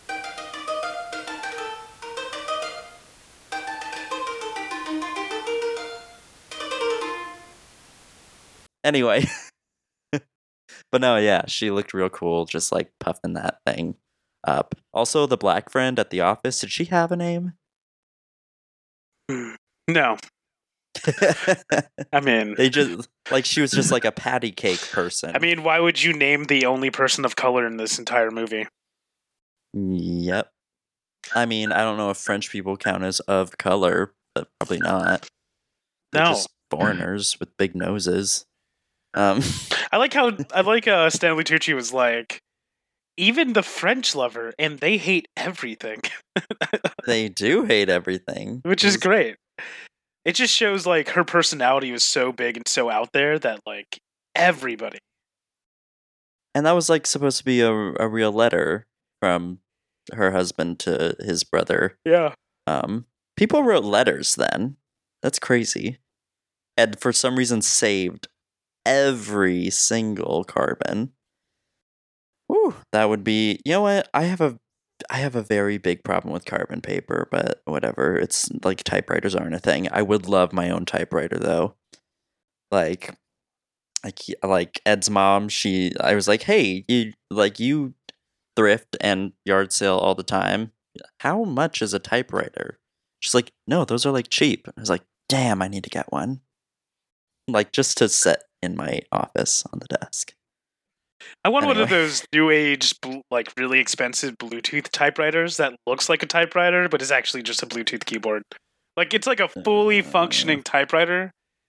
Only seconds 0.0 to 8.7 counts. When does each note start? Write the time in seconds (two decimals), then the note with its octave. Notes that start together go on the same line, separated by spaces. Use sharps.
0.09 G5
0.24 F5
0.38 D#5
0.54 D5
0.68 D#5
0.83 F5
1.13 F5
1.27 A5
1.43 G5
1.52 A#4
1.58 A4
2.02 A#4
2.17 C5
2.33 D5
2.48 D#5
2.62 F5
3.52 G5
3.67 A5
3.81 A5
3.93 G5
3.96 A5
4.11 C5
4.27 A#4
4.41 A4
4.56 G4
4.71 F4
4.86 D#4
5.02 F4
5.16 G4
5.31 A4
5.47 A#4
5.62 A#4
5.77 F5
6.51 D#5
6.60 D5
6.71 C5
6.81 A#4
6.90 A4
7.01 F4